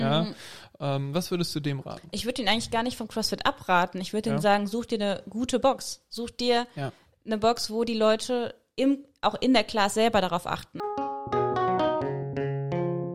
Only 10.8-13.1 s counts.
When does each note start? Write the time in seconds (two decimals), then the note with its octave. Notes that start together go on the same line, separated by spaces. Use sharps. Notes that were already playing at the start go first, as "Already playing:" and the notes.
Already playing: G#4
10.98 C#4
11.32 B2 G#4
11.56 F#4
11.68 F#3
11.79 D#4
12.01 C#3
12.37 C#3
12.72 F3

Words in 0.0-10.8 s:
Ja, ähm, was würdest du dem raten? Ich würde ihn eigentlich gar nicht vom CrossFit abraten. Ich würde Ja. ihm sagen, such dir eine gute Box. Such dir Ja, eine Box, wo die Leute im, auch in der Class selber darauf achten.